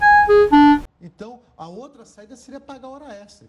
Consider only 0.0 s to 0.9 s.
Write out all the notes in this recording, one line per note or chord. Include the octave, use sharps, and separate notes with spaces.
G#5
G#4
D4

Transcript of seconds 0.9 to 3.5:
Então, a outra saída seria pagar hora extra.